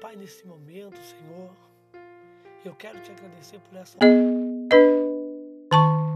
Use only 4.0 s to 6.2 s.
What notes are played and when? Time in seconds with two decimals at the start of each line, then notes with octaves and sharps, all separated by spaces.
4.01 B3 G#4 D#5
4.71 D4 B4 D#5
5.71 D#3 A5 C#6